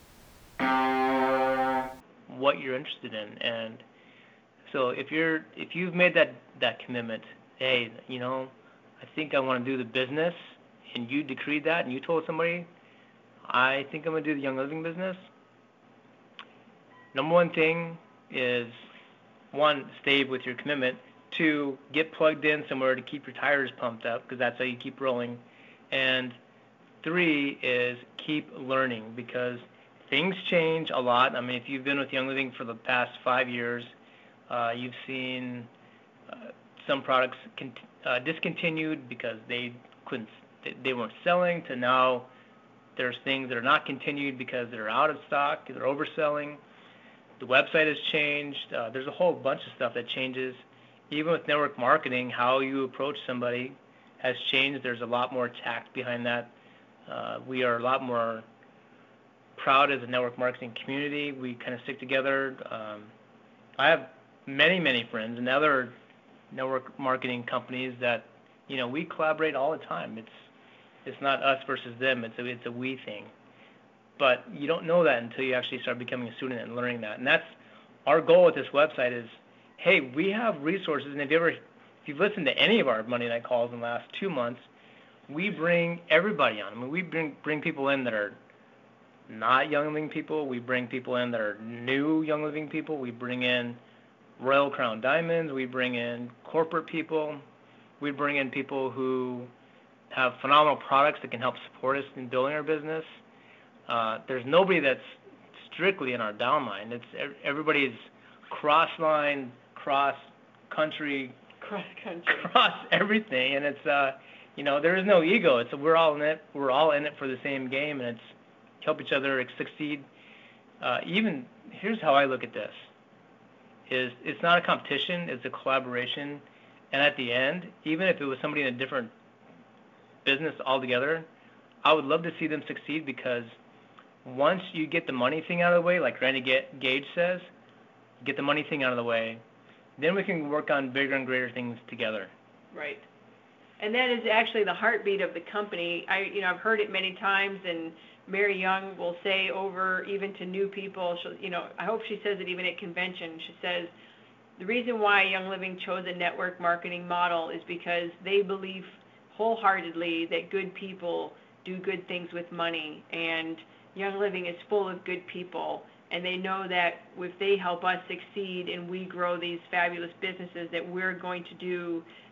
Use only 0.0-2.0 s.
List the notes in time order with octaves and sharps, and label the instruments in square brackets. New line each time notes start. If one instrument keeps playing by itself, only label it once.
[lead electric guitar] C3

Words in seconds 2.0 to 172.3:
what you're interested in, and so if you're if you've made that that commitment, hey, you know, I think I want to do the business, and you decreed that, and you told somebody, I think I'm gonna do the Young Living business. Number one thing is one, stay with your commitment. Two, get plugged in somewhere to keep your tires pumped up because that's how you keep rolling. And three is keep learning because things change a lot. I mean, if you've been with Young Living for the past five years, uh, you've seen uh, some products uh, discontinued because they couldn't, they weren't selling. To now, there's things that are not continued because they're out of stock, they're overselling. The website has changed. There's a whole bunch of stuff that changes. Even with network marketing, how you approach somebody has changed. There's a lot more tact behind that. We are a lot more proud as a network marketing community. We kind of stick together. Um, I have many, many friends and other network marketing companies that, you know, we collaborate all the time. It's it's not us versus them. It's a it's a we thing. But you don't know that until you actually start becoming a student and learning that. And that's our goal with this website is, hey, we have resources. And if you ever if you've listened to any of our Monday night calls in the last two months, we bring everybody on. I mean, we bring bring people in that are not young living people. We bring people in that are new young living people. We bring in Royal Crown Diamonds. We bring in corporate people. We bring in people who have phenomenal products that can help support us in building our business. Uh, there's nobody that's strictly in our downline. It's everybody's cross line, cross country, cross country, cross everything, and it's uh, you know, there is no ego. It's we're all in it. We're all in it for the same game, and it's help each other succeed. Uh, even here's how I look at this: is it's not a competition, it's a collaboration, and at the end, even if it was somebody in a different business altogether, I would love to see them succeed because once you get the money thing out of the way, like Randy Gage says, get the money thing out of the way, then we can work on bigger and greater things together. Right. And that is actually the heartbeat of the company. I, you know, I've heard it many times, and Mary Young will say over even to new people, she'll, you know, I hope she says it even at convention. She says the reason why Young Living chose a network marketing model is because they believe wholeheartedly that good people do good things with money, and Young Living is full of good people and they know that if they help us succeed and we grow these fabulous businesses that we're going to do